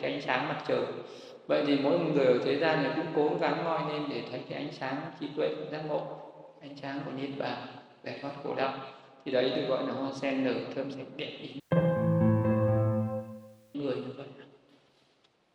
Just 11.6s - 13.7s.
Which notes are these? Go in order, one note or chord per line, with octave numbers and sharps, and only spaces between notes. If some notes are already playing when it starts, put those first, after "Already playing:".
E3 C5
A2
A2
A2 C5
A2